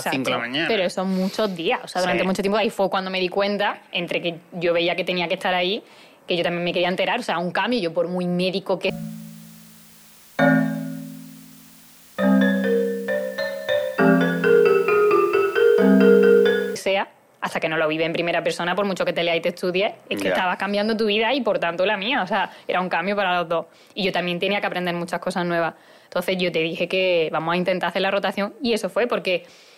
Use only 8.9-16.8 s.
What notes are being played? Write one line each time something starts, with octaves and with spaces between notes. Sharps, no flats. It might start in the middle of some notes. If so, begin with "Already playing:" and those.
Already playing: E3 A3
E3 A3 C4 D5 E5
G3 C4 C5 D5
B4 C#5
A#4 C5
C5 D5
C#5 D#5
C5 D5
F3 G#3 C4 G4 A4
A4 B4
G#4 A#4
G4 A4
F#4 G#4
F4 G4
G4 A4
G#4 A#4
G3 C4 A4 B4
G#4 A#4
G#4 A#4
A4 B4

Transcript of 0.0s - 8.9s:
Exacto. 5 de la mañana. Pero son muchos días, o sea, durante Sí. mucho tiempo ahí fue cuando me di cuenta, entre que yo veía que tenía que estar ahí, que yo también me quería enterar, o sea, un cambio, yo por muy médico que